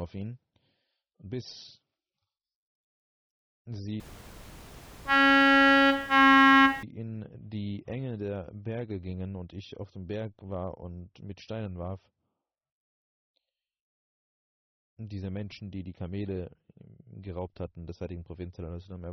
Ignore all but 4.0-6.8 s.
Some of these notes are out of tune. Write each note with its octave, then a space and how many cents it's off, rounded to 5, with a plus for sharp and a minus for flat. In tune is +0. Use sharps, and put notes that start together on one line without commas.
C#4 -15
C#4 -40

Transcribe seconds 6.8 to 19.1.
in die Enge der Berge gingen und ich auf dem Berg war und mit Steinen warf. Diese Menschen, die die Kamele geraubt hatten, des heiligen Propheten, er